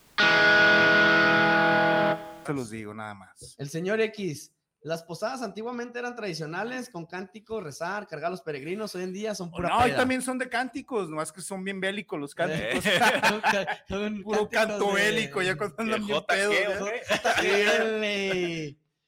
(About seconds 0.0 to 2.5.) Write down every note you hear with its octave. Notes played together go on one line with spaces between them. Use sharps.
E3 G#3